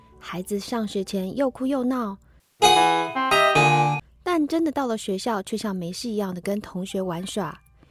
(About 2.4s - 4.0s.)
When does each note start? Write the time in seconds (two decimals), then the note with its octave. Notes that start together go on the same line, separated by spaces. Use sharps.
2.62 A#2 G#4 F#5 D#6
2.76 E3
3.16 C4
3.31 G4 D#5 E5 A#5
3.56 A#2 D3 G#5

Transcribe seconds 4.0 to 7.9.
但真的到了学校却像没事一样的跟同学玩耍，